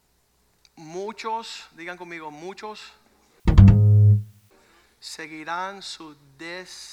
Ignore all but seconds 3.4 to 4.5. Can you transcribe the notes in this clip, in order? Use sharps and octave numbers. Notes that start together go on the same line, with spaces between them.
D#3
G2
G#2